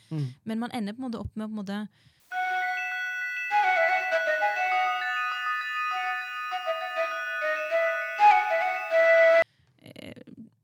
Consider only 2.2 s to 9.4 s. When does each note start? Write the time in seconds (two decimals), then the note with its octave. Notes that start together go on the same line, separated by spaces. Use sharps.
2.32 F#5 F#6
2.47 F#6
2.62 B6
2.77 E7
2.92 F#6
3.07 F#6
3.21 B6
3.37 E7
3.52 G#5 F#6
3.64 F#5 F#6
3.77 E5 B6
3.89 F#5
3.97 E7
4.11 E5 F#6
4.26 D#5 F#6
4.41 G#5 B6
4.56 F#5 E7
4.72 D#6
4.87 D#6
5.01 A6
5.17 D#7
5.32 D#6
5.46 D#6
5.61 A6
5.76 D#7
5.91 F#5 D#6
6.06 D#6
6.22 A6
6.37 D#7
6.51 F#5 D#6
6.66 E5 D#6
6.81 F#5 A6
6.96 E5 D#7
7.11 F#6
7.27 F#6
7.41 D#5 C#7
7.56 E7
7.71 E5 F#6
7.86 F#6
8.01 C#7
8.16 G#5 E7
8.31 F#5 F#6
8.46 E5 F#6
8.61 F#5 C#7
8.76 E7
8.91 E5 F#6
9.06 F#6
9.21 C#7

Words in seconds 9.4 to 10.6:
eh,